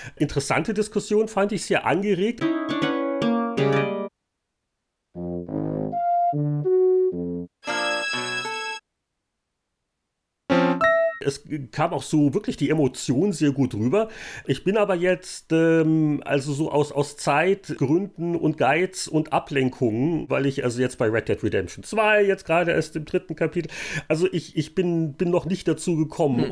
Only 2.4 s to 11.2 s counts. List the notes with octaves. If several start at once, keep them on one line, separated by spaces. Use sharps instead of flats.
C#4 D#4 E4
D4 C#5 C#6
C#4 B4 F#5
A#3
C#3 G3 G#3 G#4
D5 D#5
F2
G#1
F5
D3
F#4
F2
F3 A#3 D4 E6 G#6
B2 F#3
A4
F3 C4 C#4
E5 E6 A#6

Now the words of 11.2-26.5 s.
Es kam auch so wirklich die Emotion sehr gut rüber. Ich bin aber jetzt ähm, also so aus, aus Zeitgründen und Geiz und Ablenkungen, weil ich also jetzt bei Red Dead Redemption 2 jetzt gerade erst im dritten Kapitel, also ich, ich bin, bin noch nicht dazu gekommen hm.